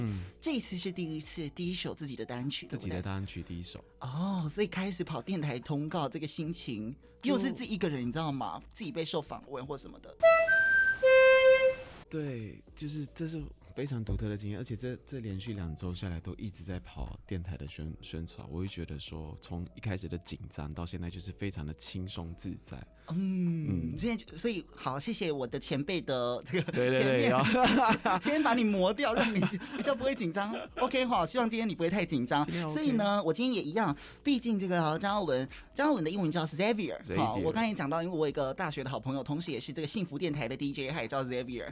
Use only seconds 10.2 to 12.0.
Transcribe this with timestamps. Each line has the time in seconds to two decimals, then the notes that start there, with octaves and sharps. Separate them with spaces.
10.23 E5
10.47 G6
11.02 C5